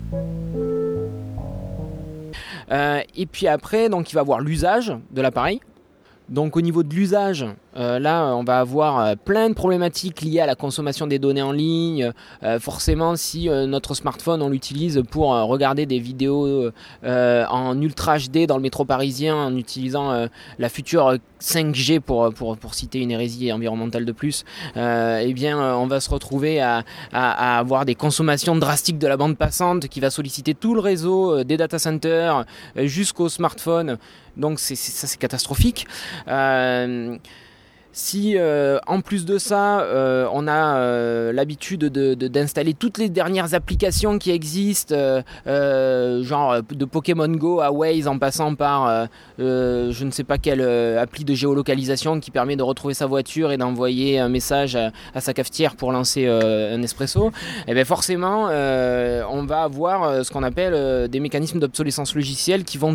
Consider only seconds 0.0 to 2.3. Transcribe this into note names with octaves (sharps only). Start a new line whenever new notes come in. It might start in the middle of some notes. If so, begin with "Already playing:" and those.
Already playing: A1
E3 C#5
C4 A4
G#2
F#1
D#3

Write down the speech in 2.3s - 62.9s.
Euh, et puis après, donc il va avoir l'usage de l'appareil. Donc au niveau de l'usage, euh, là on va avoir euh, plein de problématiques liées à la consommation des données en ligne. Euh, forcément si notre smartphone on l'utilise pour regarder des vidéos en ultra HD dans le métro parisien en utilisant la future 5G pour, citer une hérésie environnementale de plus, eh bien on va se retrouver à, avoir des consommations drastiques de la bande passante qui va solliciter tout le réseau des data centers jusqu'au smartphone donc ça c'est catastrophique. Si euh, en plus de ça, euh, on a euh, l'habitude d'installer toutes les dernières applications qui existent, genre de Pokémon Go à Waze en passant par je ne sais pas quelle appli de géolocalisation qui permet de retrouver sa voiture et d'envoyer un message à, sa cafetière pour lancer un espresso, et eh bien forcément on va avoir ce qu'on appelle des mécanismes d'obsolescence logicielle qui vont